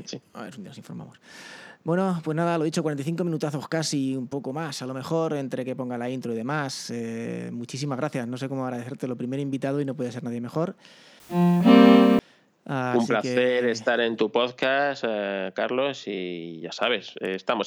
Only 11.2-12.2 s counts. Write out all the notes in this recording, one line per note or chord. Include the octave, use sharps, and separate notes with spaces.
F3
G3 A#3 C4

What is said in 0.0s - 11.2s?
leche. A ver, un día nos informamos. Bueno, pues nada, lo dicho, 45 minutazos casi, un poco más, a lo mejor, entre que ponga la intro y demás. Eh, muchísimas gracias, no sé cómo agradecerte, lo primer invitado y no puede ser nadie mejor.